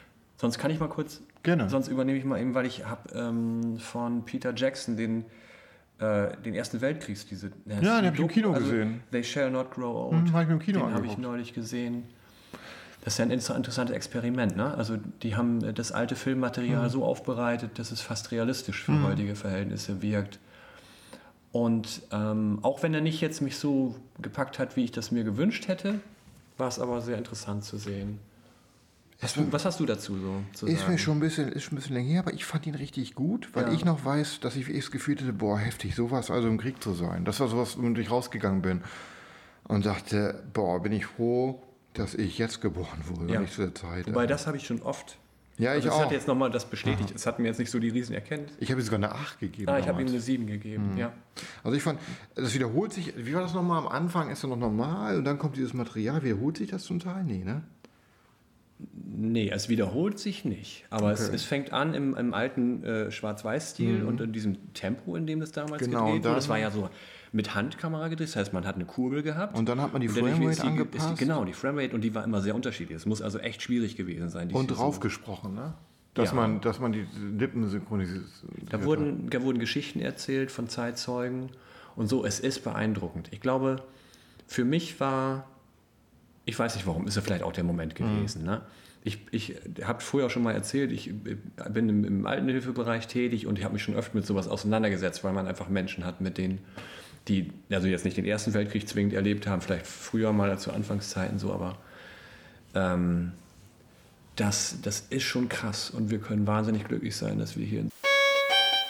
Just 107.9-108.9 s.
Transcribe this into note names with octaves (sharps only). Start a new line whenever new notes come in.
C#5
G5